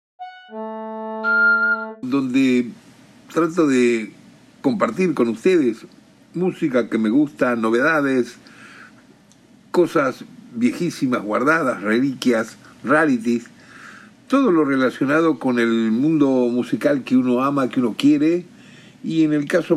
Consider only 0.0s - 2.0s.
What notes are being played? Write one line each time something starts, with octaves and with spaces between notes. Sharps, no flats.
F#5
A3
F6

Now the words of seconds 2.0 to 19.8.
donde trato de compartir con ustedes música que me gusta, novedades, cosas viejísimas guardadas, reliquias, rarities, todo lo relacionado con el mundo musical que uno ama, que uno quiere, y en el caso